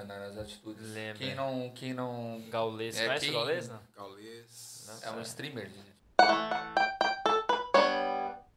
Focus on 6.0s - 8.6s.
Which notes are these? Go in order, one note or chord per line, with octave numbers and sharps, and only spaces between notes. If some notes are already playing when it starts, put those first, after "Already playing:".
F#5
E3 A3
F#5
G5
G5
A4
B4
G3 B3 D4 C#5